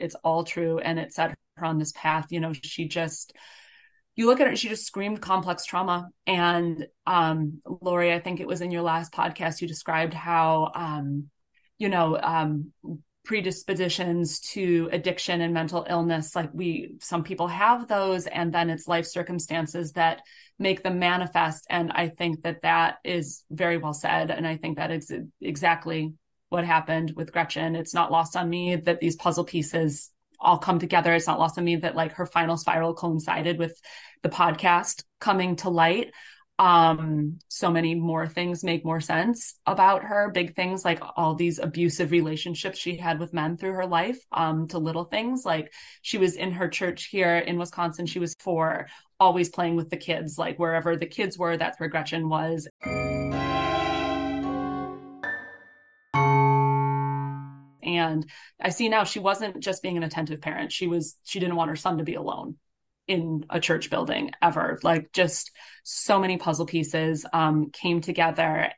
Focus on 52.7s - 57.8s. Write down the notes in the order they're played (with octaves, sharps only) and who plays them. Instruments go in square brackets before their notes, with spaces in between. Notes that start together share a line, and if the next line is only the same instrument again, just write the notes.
[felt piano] C#2 F#2 C7 [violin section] B3 D7 [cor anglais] D#5
[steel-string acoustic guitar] E3 C#4 D#4 [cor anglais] F4 [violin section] E5 G5
[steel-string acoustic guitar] G3 [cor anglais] F#4 [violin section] C5
[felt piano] A6
[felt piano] C#3 [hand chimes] A5 C#6 C#7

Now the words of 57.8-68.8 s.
And I see now she wasn't just being an attentive parent. She was she didn't want her son to be alone in a church building ever. Like just so many puzzle pieces um came together.